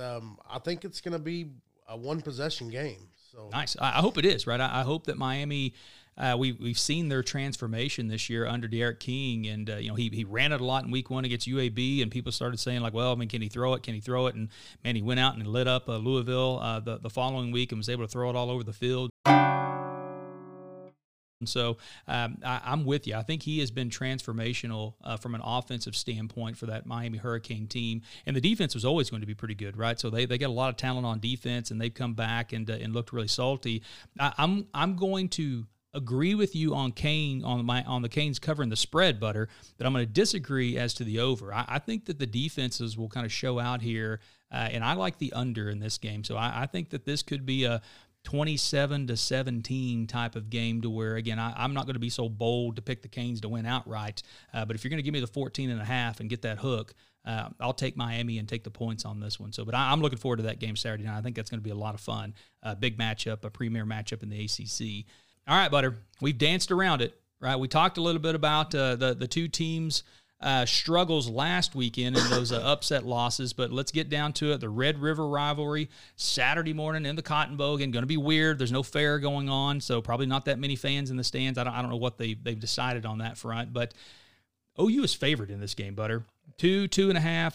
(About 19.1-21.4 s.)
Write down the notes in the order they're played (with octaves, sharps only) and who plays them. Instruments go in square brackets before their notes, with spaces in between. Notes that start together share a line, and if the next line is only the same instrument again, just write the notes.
[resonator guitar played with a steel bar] C#3 F#3 D4 F#5 G5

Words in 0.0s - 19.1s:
Um, I think it's gonna be a one possession game. So nice. I hope it is right. I hope that Miami uh, we we've seen their transformation this year under D'Eriq King, and uh, you know he he ran it a lot in Week One against UAB, and people started saying like, well, I mean, can he throw it? Can he throw it? And man, he went out and lit up uh, Louisville uh, the the following week and was able to throw it all over the field.